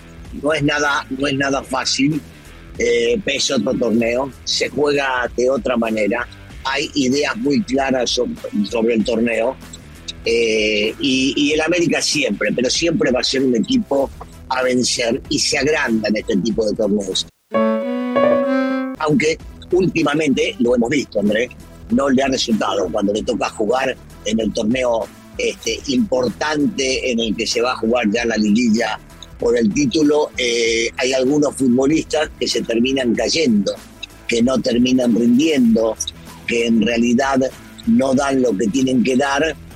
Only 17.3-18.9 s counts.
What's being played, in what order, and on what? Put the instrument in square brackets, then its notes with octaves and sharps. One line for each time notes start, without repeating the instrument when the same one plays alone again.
[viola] A3 [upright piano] C#5
[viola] B3
[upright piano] C#5
D5
C#5
[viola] C4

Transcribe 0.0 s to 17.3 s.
no es nada no es nada fácil. Eh, es otro torneo, se juega de otra manera hay ideas muy claras sobre, el torneo. Eh, y, el América siempre, pero siempre va a ser un equipo a vencer y se agranda en este tipo de torneos.